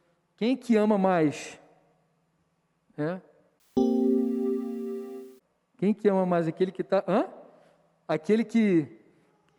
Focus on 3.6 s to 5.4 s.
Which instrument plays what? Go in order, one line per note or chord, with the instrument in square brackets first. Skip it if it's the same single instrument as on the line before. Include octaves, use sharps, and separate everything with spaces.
[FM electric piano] A#3 C4 G4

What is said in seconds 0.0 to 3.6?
quem que ama mais? É?